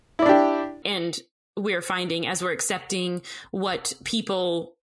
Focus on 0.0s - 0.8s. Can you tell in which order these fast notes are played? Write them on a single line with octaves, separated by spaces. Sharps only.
E4 D5 D4 G4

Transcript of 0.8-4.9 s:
And we're finding as we're accepting what people